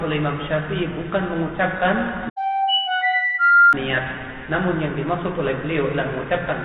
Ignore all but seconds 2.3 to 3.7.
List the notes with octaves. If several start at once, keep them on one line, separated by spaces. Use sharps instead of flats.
G5
F#7
F#5
B6
F6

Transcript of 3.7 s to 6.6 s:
niat, namun yang dimaksud oleh beliau adalah mengucapkan